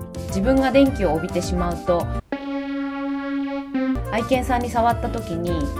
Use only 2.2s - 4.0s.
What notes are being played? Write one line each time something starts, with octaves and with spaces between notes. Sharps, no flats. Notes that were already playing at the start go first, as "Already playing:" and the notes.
C#4
C4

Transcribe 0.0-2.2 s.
自分が電気を帯びてしまうと